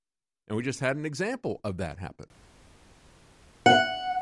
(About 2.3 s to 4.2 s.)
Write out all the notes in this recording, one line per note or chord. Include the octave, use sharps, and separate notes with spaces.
F#5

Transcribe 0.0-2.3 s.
And we just had an example of that happen.